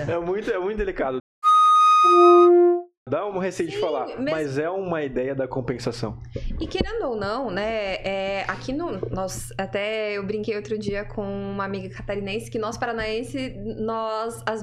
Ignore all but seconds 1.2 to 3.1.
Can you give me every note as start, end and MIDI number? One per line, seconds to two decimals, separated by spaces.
1.44 2.44 87
2.05 2.80 65